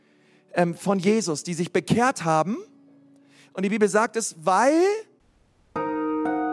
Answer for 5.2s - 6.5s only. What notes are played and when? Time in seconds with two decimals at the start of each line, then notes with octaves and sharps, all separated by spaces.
5.76 D#4 A#4 A#5
6.25 F#5